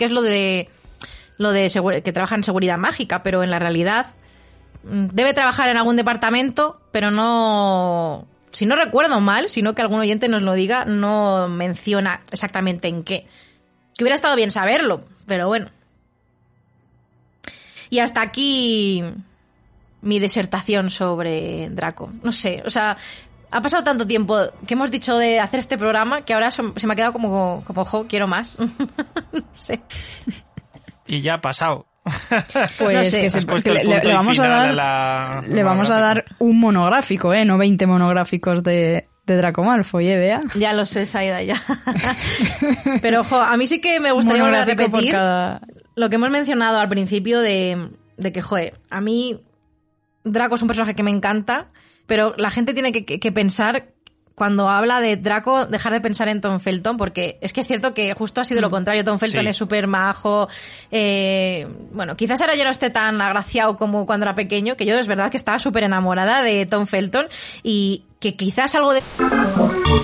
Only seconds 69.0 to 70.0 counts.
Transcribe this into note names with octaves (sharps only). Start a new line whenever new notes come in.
C4 F4 A4
A#3 C#4 G#4 C5
G3
F3 F#3 G#3 A#3
F#4
D#2 D3 A#5 C#6 D6